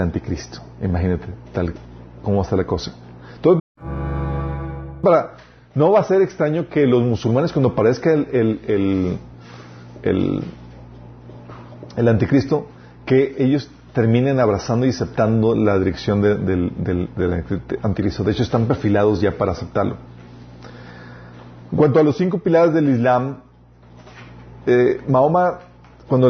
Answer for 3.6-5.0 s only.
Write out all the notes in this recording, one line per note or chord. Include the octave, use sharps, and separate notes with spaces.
C#2 E3